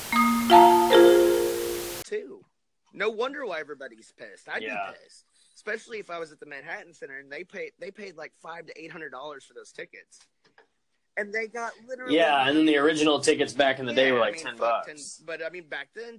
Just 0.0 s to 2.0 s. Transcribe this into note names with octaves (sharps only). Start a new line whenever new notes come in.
A#3 D#6
F4 F5 A5 A#5
F4 G#4 A#4 C5